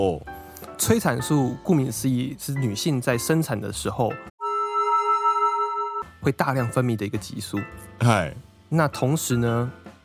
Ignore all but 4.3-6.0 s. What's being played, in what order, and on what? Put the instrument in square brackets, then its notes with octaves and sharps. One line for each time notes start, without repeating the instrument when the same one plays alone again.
[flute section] G#4 A#5 E6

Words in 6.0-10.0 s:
会大量分泌的一个激素。嗨，那同时呢，